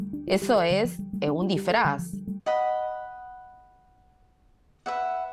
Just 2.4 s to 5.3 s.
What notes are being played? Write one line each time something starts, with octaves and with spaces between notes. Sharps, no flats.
D#5 F#5 B5
B4 E5 F#5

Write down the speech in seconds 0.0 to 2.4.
Eso es eh, un disfraz.